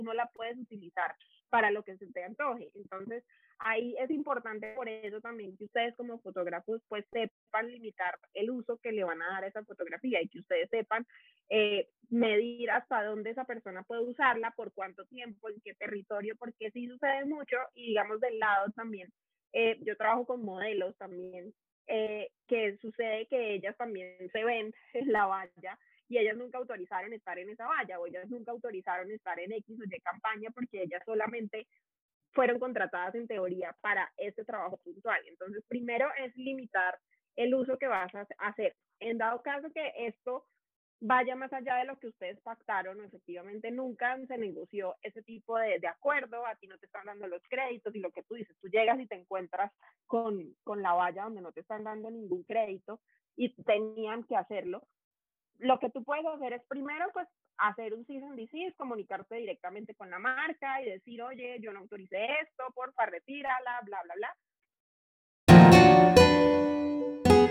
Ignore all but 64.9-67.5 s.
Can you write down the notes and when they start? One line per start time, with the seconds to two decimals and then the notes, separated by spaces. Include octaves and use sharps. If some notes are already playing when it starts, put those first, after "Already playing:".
65.48 A#2 D#3 F3 A3 A#3 F#4
65.71 D4 D#4 F4 F#4 C#5
66.16 D4 B4
67.25 B3 G#4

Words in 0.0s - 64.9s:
no la puedes utilizar para lo que se te antoje. Entonces, ahí es importante por eso también que ustedes como fotógrafos pues sepan limitar el uso que le van a dar a esa fotografía y que ustedes sepan eh, medir hasta dónde esa persona puede usarla, por cuánto tiempo, en qué territorio, porque sí sucede mucho y digamos del lado también, eh, yo trabajo con modelos también, eh, que sucede que ellas también se ven en la valla y ellas nunca autorizaron estar en esa valla o ellas nunca autorizaron estar en X o Y campaña porque ellas solamente fueron contratadas en teoría para este trabajo puntual. Entonces, primero es limitar el uso que vas a hacer. En dado caso que esto vaya más allá de lo que ustedes pactaron, efectivamente nunca se negoció ese tipo de, de, acuerdo, a ti no te están dando los créditos y lo que tú dices, tú llegas y te encuentras con, con la valla donde no te están dando ningún crédito y tenían que hacerlo, lo que tú puedes hacer es primero, pues, hacer un cease and desist, comunicarte directamente con la marca y decir, oye, yo no autoricé esto, porfa, retírala, bla, bla, bla.